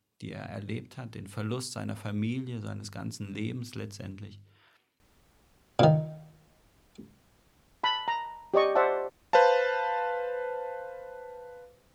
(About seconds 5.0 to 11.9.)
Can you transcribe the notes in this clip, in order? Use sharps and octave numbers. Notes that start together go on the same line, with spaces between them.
A#2 D#3
A5 B5
A#5
G4 D5 D#5 C#6
C5 D5 E5 F#5 A5
B4 C5 F5 A5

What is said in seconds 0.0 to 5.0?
die er erlebt hat, den Verlust seiner Familie, seines ganzen Lebens letztendlich,